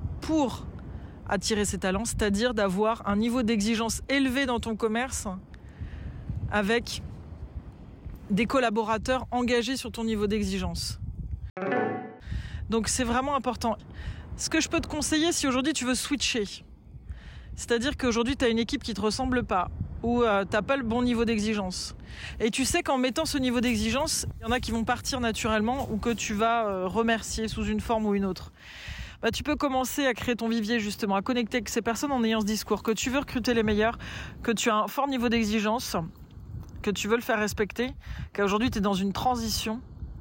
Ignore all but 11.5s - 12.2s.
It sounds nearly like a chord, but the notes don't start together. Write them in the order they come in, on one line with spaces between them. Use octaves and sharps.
F#3 G3 C#3 B3 A2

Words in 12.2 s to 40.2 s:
Donc c'est vraiment important. Ce que je peux te conseiller si aujourd'hui tu veux switcher, c'est-à-dire qu'aujourd'hui tu as une équipe qui te ressemble pas ou euh, t'as pas le bon niveau d'exigence. Et tu sais qu'en mettant ce niveau d'exigence, il y en a qui vont partir naturellement ou que tu vas euh, remercier sous une forme ou une autre. Bah, tu peux commencer à créer ton vivier justement, à connecter avec ces personnes en ayant ce discours que tu veux recruter les meilleurs, que tu as un fort niveau d'exigence, que tu veux le faire respecter, qu'aujourd'hui tu es dans une transition